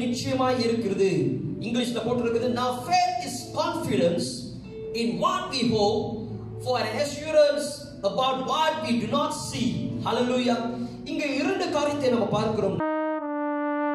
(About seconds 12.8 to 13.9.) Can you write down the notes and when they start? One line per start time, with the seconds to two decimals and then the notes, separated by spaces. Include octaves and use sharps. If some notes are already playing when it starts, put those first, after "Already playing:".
Already playing: D#4
13.21 D4